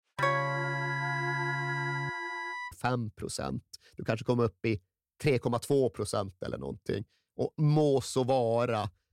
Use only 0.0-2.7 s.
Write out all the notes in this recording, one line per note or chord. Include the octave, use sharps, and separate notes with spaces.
C#3 G3 F4 C#5 A5 B5 G#6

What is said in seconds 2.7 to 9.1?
5 procent. Du kanske kommer upp i 3,2 procent eller någonting. Och må så vara,